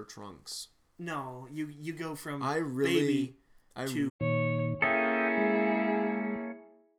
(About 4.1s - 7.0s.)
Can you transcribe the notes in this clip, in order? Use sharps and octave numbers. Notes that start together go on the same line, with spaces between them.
A#2 D#3 C#5
A#3 C#4 E4 G#4 A4 E5 G5 D#6
G#3